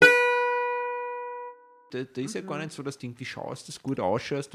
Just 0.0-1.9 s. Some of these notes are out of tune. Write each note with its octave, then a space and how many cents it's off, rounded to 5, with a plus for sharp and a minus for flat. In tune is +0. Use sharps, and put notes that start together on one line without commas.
B4 -20